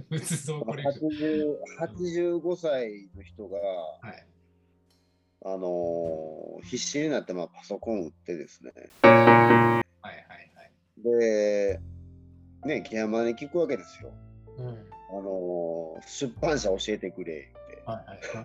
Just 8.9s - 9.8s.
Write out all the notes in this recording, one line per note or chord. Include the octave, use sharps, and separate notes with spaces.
A#2 C#5
A#2
A#2